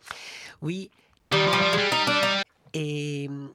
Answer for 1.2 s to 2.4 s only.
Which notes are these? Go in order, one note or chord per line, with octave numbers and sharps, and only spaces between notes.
D#3 G3
F3
G3
F3
G#3
G3
D#4
D4
D#4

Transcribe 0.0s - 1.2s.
Oui,